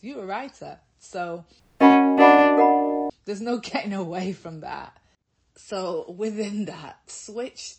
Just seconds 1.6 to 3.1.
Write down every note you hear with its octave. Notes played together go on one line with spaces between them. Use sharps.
C#4 F#4 A#4 D#5 F#5 B5
D4 F#4 A#4 D#5 F#5 B5
F#4 A#4 D#5 F#5 B5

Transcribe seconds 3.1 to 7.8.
there's no getting away from that. So within that, switch